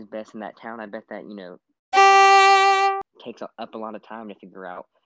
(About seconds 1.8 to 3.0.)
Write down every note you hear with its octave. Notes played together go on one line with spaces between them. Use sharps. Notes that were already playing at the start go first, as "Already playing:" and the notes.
G4